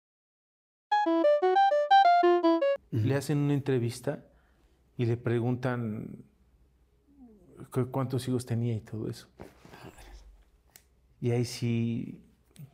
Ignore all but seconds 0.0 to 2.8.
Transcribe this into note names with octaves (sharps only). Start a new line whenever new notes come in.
G#5
E4
D5
F#4
G5
D5
G5
F5
F4
E4
C#5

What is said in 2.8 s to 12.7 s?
Le hacen una entrevista y le preguntan cuántos hijos tenía y todo eso. Y ahí sí,